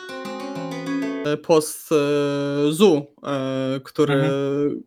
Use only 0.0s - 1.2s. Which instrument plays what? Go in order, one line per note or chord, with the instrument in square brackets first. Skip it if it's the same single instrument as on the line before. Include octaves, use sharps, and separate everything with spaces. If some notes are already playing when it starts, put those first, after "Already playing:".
Already playing: [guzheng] F#4
C4
[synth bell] G#3 [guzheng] C4
[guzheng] C#4
[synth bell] E3 [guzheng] C4
[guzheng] B3
[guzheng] B3 [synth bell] C#4
[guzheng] A3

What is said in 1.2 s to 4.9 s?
post ZU, który mhm.